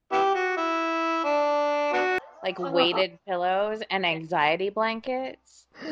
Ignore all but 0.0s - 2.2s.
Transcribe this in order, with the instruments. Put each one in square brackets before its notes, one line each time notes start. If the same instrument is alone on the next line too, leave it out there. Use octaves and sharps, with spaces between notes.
[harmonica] B3 E4 G4
F#4
E4
D4
B3 D4 F#4